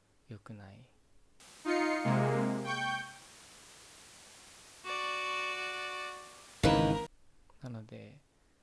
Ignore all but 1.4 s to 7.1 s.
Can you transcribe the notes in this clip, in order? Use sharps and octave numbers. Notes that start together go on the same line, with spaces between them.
D#4 F4 C7 C#7
C3 G#3 A#3
G5 C#6 G6
F#4 D5
G#1 D#2 C#3 E3 A#4 B4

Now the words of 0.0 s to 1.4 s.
良くない。